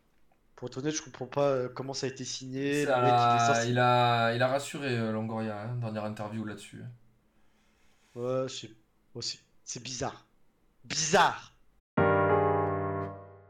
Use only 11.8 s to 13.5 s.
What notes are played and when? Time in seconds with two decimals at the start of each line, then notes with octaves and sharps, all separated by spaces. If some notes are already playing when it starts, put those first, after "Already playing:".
11.97 G2 D#3 G3 A#4
12.29 G#4